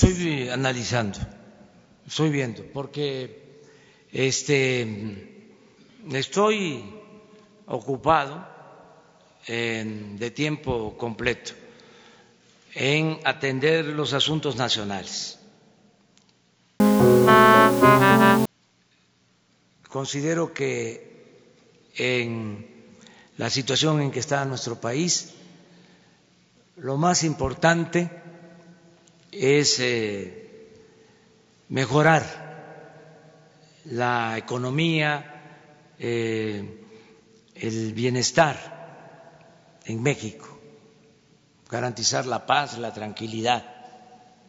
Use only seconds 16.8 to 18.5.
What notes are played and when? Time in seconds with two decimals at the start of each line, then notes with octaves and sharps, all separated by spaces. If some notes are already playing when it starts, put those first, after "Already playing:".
Already playing: G#3 C4
17.00 B2
17.27 B2 A3
17.54 C#4
17.82 C3 G#3
18.01 G3
18.10 A3
18.19 G3